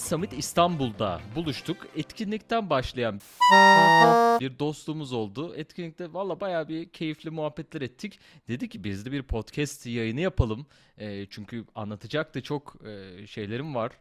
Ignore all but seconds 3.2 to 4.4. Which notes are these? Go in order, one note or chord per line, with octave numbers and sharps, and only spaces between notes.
B5
G3 A#5
E3
A#3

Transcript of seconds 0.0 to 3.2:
Summit İstanbul'da buluştuk. Etkinlikten başlayan